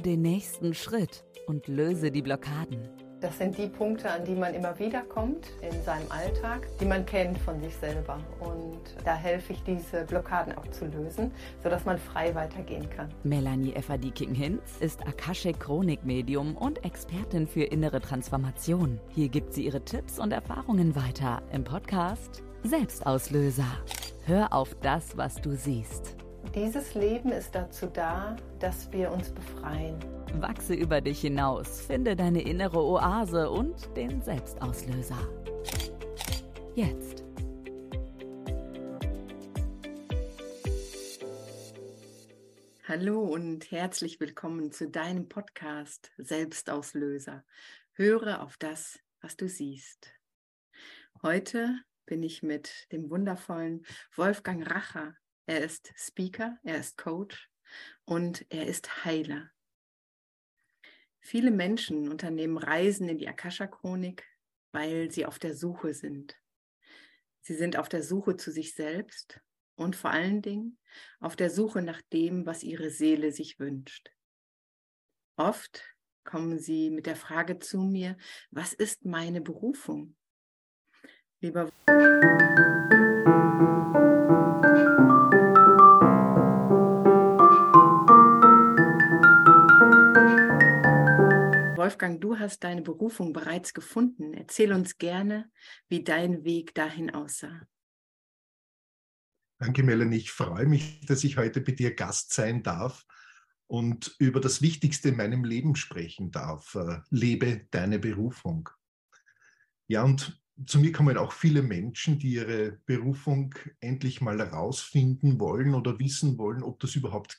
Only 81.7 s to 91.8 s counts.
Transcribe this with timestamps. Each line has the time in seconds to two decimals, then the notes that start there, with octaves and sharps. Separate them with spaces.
81.88 D4 A6
82.04 G6
82.22 E3 A#6
82.40 A6
82.57 E3 G6
82.91 A3 A6
83.26 E3
83.60 E3
83.94 D4
84.29 E3
84.63 D4 G6
84.86 F6
84.98 C3
85.10 D6
85.32 G3 A6
85.55 E6
85.67 G3
85.79 D6
86.01 C2
86.36 C2
86.70 G3
87.05 G3
87.39 F4 D6
87.68 D6
87.74 E3 C6
88.08 A#3 D6
88.42 A#3 E6
88.77 E3 A6
89.00 A6
89.11 E3
89.23 F6
89.46 E3 E6
89.69 F6
89.81 A#3
89.92 F6
90.15 A#3 G6
90.38 A6
90.50 D2
90.61 A#6
90.84 D2 A6
91.07 G6
91.19 G3
91.31 A6
91.53 A6